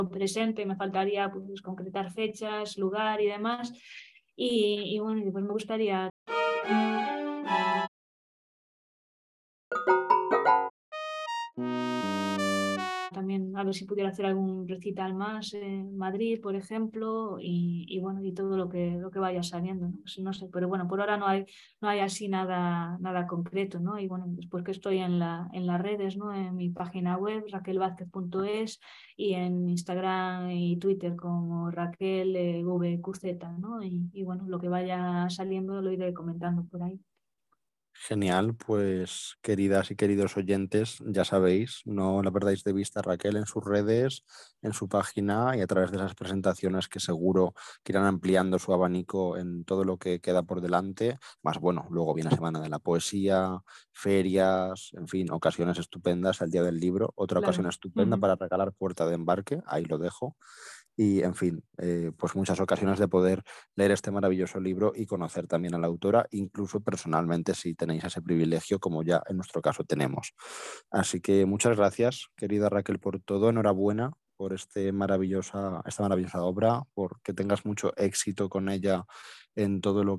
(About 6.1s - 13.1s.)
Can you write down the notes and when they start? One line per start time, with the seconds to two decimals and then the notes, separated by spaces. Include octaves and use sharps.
6.29 A#4 D#5
6.64 A3 G4 F#5 G#5
7.05 D4
7.45 F#3 G3 E5 G#5 A5 B5
9.72 B4 D#6
9.87 F#4 C5 G5 A#5 D#6
10.10 G#4 A#5 B5
10.31 C#4 G#4 A#4 F5 G5 D#6
10.45 C5 F#5 G5 A5 B5
10.93 D#5
11.27 A#5
11.57 B2 D#4
12.02 G2
12.38 D5
12.77 F#4